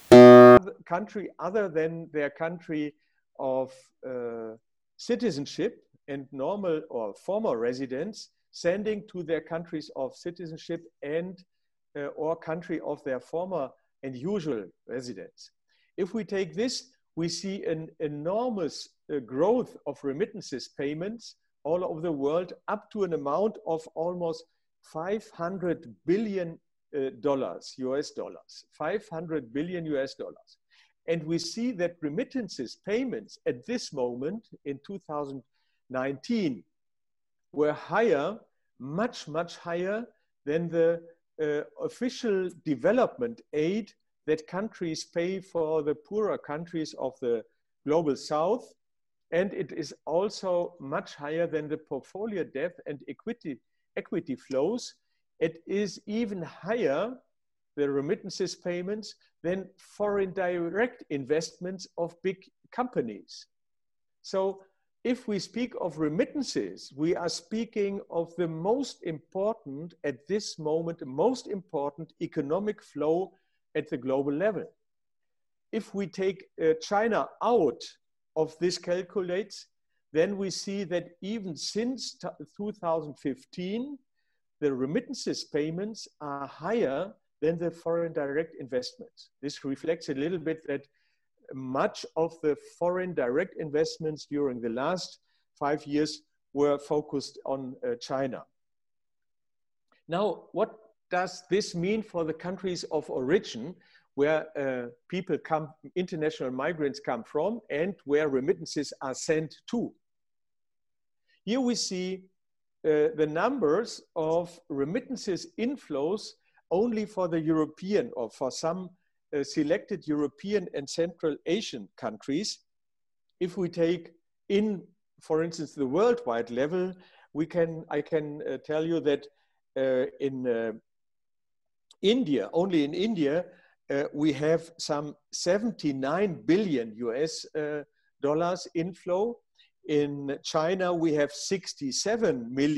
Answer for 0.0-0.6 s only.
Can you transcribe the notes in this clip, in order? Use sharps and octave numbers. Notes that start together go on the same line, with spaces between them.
B2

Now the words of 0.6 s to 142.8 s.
country other than their country of uh, citizenship and normal or former residents sending to their countries of citizenship and uh, or country of their former and usual residence. If we take this, we see an enormous uh, growth of remittances payments all over the world up to an amount of almost 500 billion uh, dollars, US dollars, 500 billion US dollars. And we see that remittances payments at this moment in 2019 were higher, much, much higher than the uh, official development aid that countries pay for the poorer countries of the global south. And it is also much higher than the portfolio debt and equity, equity flows. It is even higher, the remittances payments, than foreign direct investments of big companies. So if we speak of remittances, we are speaking of the most important, at this moment, most important economic flow at the global level. If we take uh, China out of this calculates, then we see that even since 2015, the remittances payments are higher than the foreign direct investments. This reflects a little bit that much of the foreign direct investments during the last five years were focused on uh, China. Now, what does this mean for the countries of origin where uh, people come, international migrants come from and where remittances are sent to? Here we see uh, the numbers of remittances inflows only for the European or for some uh, selected European and Central Asian countries. If we take in, for instance, the worldwide level, we can, I can uh, tell you that uh, in uh, India, only in India, uh, we have some 79 billion US uh, dollars inflow. In China, we have 67